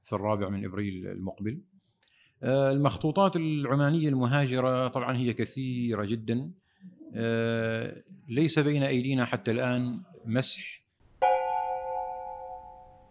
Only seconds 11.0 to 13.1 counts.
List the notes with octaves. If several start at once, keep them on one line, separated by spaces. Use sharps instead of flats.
C5 F#5 G#5 A5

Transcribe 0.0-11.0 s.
في الرابع من إبريل المقبل. آه، المخطوطات العمانية المهاجرة طبعا هي كثيرة جدا. آه، ليس بين أيدينا حتى الآن مسح